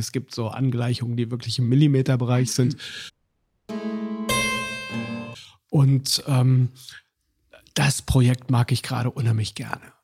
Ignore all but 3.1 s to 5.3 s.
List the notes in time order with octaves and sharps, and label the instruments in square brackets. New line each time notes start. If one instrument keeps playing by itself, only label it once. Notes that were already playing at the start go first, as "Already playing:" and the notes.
[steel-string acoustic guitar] G#3 A3 E4
[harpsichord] C5
[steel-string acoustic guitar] G2 A#2 D3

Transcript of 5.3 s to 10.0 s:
Und ähm, das Projekt mag ich gerade unheimlich gerne.